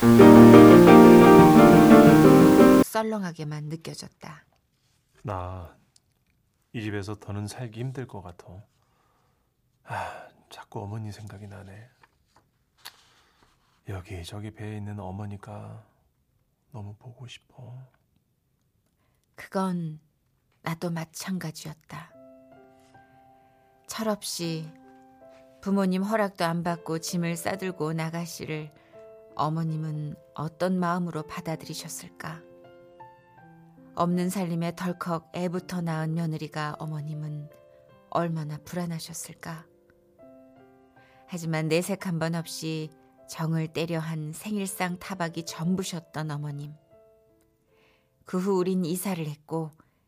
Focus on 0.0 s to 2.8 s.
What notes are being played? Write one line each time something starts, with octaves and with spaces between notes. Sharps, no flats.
A#2
G3 A#3 D#4
A#2
G3 A#3 D#4
F3
A#3 D#4 G4
F3
A#3 D#4 G4
D#3
A3 D4 F4
D#3
A3 D4 F4
D#3
G3 C4
D#3
G3 C4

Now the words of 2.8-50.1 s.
썰렁하게만 느껴졌다. 나이 집에서 더는 살기 힘들 것 같아. 아, 자꾸 어머니 생각이 나네. 여기 저기 배에 있는 어머니가 너무 보고 싶어. 그건 나도 마찬가지였다. 철없이 부모님 허락도 안 받고 짐을 싸들고 나가시를 어머님은 어떤 마음으로 받아들이셨을까? 없는 살림에 덜컥 애부터 낳은 며느리가 어머님은 얼마나 불안하셨을까? 하지만 내색 한번 없이 정을 때려 한 생일상 타박이 전부셨던 어머님. 그후 우린 이사를 했고